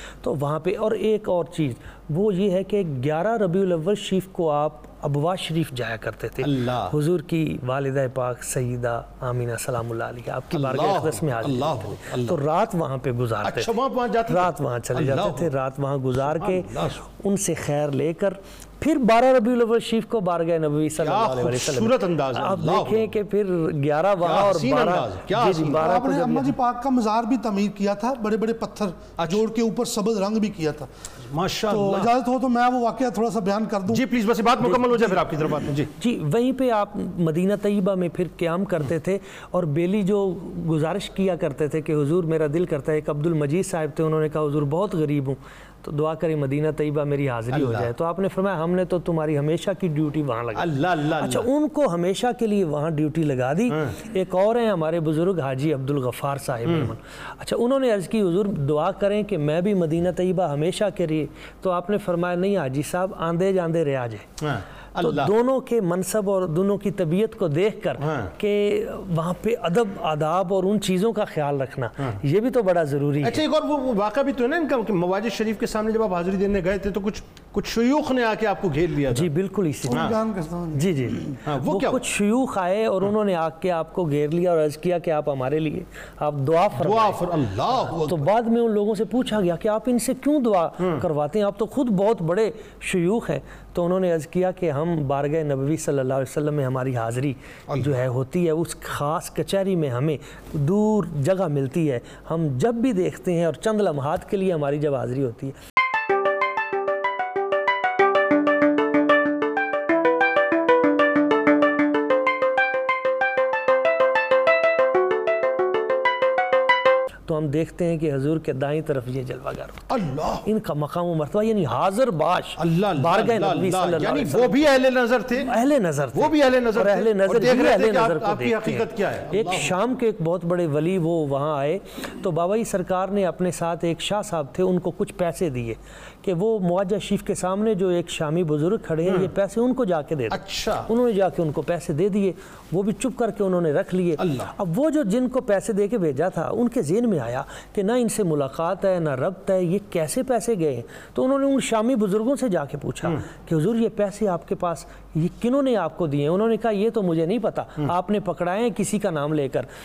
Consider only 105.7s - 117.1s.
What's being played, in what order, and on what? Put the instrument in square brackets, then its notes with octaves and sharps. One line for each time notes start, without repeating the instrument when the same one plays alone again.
[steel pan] C6
A5
G4
D5
C6
A5
G4
D5
B5
F#5
G4
D5
B5
F#5
G4
D5
D4
D5
D4
A4
D4
D5
D4
A4
G5
D5
E4
B4
G5
D5
E4
B4
D4
D5
D4
A4
D4
D5
D4
A4
C5
C6
C5
G5
C5
C6
C5
G5
C5
A5
C5
E5
C5
A5
C5
E5
E5
C5
F#4
A4
E5
C5
F#4
A4
C5
B5
C5
F#5
C5
B5
C5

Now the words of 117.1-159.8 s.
تو ہم دیکھتے ہیں کہ حضور کے دائیں طرف یہ جلوہ گر اللہ۔ ان کا مقام و مرتبہ یعنی حاضر باش۔ اللہ بارگاہ نبی صلی اللہ یعنی وہ بھی اہل نظر تھے۔ اہل نظر تھے۔ وہ بھی اہل نظر تھے۔ اہل نظر دیکھ رہے تھے آپ- کی۔ حقیقت کیا ہے۔ ایک شام کے ایک بہت بڑے ولی وہ وہاں آئے۔ تو بابا جی سرکار نے اپنے ساتھ ایک شاہ صاحب تھے ان کو کچھ پیسے دیے۔ کہ وہ مواجہ شریف کے سامنے جو ایک شامی بزرگ کھڑے ہیں یہ پیسے ان کو جا کے دے اچھا۔ انہوں نے جا کے ان کو پیسے دے دیے وہ بھی چپ کر کے انہوں نے رکھ لیے۔ اب وہ جو جن کو پیسے دے کے بھیجا تھا ان کے ذہن میں آیا کہ نہ ان سے ملاقات ہے نہ ربط ہے یہ کیسے پیسے گئے ہیں؟ تو انہوں نے ان شامی بزرگوں سے جا کے پوچھا کہ حضور یہ پیسے آپ کے پاس یہ کنہوں نے آپ کو دیے انہوں نے کہا یہ تو مجھے نہیں پتا۔ آپ نے پکڑائے ہیں کسی کا نام لے کر۔